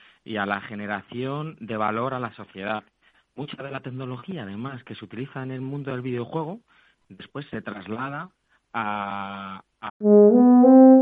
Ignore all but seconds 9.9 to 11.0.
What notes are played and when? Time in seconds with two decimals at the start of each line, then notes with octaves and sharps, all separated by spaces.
10.03 G#3
10.33 B3
10.64 C4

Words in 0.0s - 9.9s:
y a la generación de valor a la sociedad. Mucha de la tecnología, además, que se utiliza en el mundo del videojuego, después se traslada a,